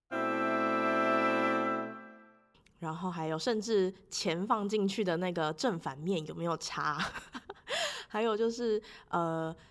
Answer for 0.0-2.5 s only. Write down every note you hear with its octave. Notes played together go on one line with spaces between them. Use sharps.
B2 A3 C4 E4 D5 E5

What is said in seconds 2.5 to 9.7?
然后还有甚至钱放进去的那个正反面有没有差，还有就是呃。